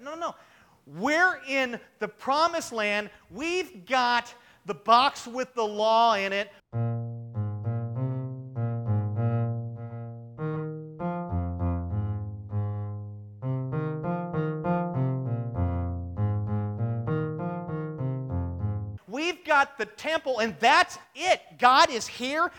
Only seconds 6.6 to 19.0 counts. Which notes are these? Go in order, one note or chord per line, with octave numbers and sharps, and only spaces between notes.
A#2
G#2
A#2
C3
A#2
G#2
A#2
A#2
D#3
F3
F2
F2
G#2
G#2
C3
D#3
F3
D#3
F3
C3
A#2
F2
G#2
G#2
A#2
D#3
F3
D#3
C3
F2
G#2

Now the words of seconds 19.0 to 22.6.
We've got the temple, and that's it. God is here.